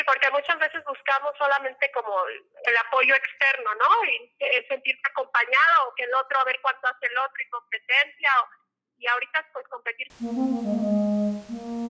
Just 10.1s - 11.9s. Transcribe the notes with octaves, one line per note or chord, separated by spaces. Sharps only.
A#3
C4
A#3
G#3
A#3
G#3
A#3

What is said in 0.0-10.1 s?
porque muchas veces buscamos solamente como el apoyo externo, ¿no? Y sentirte acompañado o que el otro a ver cuánto hace el otro y competencia o y ahorita pues competir